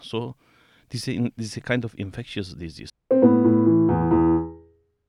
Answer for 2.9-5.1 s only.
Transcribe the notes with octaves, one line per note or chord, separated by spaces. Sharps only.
C4
A2 B3
A2
E3
E2
E2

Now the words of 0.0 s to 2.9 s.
So this is, in, this is a kind of infectious disease.